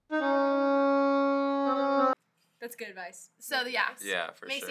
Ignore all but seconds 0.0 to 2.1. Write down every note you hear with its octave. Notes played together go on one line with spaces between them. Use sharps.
D#4
C#4
C4
C#4
C4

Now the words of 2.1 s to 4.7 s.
That's good advice. so yeah. yeah, for Macy, sure.